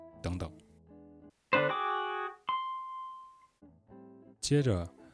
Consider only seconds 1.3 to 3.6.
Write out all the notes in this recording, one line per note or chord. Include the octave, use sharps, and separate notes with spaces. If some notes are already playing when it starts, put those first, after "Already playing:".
D3 B3 D4 B4 C5
F#4 G#4 G5 D6
C6